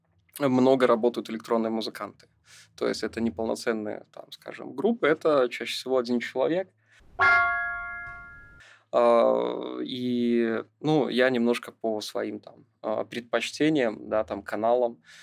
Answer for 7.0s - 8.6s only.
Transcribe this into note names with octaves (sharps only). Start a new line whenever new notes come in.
F5 C#6 F6 G#6 C7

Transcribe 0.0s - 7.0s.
много работают электронные музыканты. То есть это не полноценные, там, скажем, группы, это чаще всего один человек–